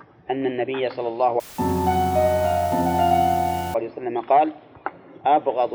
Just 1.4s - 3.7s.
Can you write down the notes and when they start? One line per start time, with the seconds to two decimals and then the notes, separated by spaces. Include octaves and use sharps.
1.58 F2 C#3 F#3 A5
1.87 F#5
2.15 D#5
2.44 F5
2.71 F2 C#3 F3 A5
2.85 F#5
2.99 F5
3.11 F#5